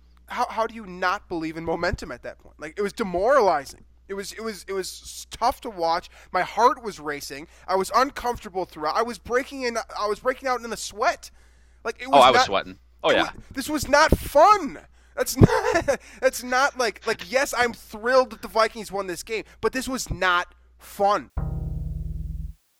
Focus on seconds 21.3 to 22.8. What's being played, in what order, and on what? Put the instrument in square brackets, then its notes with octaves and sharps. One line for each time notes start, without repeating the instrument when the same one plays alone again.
[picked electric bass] E1 B1 E2 D#3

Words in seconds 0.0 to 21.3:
how how do you not believe in momentum at that point? Like it was demoralizing. It was it was it was tough to watch. My heart was racing. I was uncomfortable throughout. I was breaking in. I was breaking out in the sweat. Like it oh, was. Oh, I was not- sweating. Oh yeah. wa- this was not fun. That's not. That's not like like. Yes, I'm thrilled that the Vikings won this game, but this was not fun.